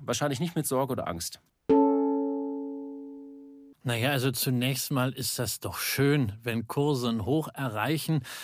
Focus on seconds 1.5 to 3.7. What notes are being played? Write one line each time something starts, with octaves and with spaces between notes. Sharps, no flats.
C#4 A4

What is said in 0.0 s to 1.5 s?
Wahrscheinlich nicht mit Sorge oder Angst.